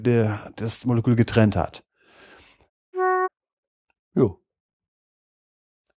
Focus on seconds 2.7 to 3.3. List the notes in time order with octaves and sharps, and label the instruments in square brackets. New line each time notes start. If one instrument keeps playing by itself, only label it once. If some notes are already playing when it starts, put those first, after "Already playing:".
[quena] F#4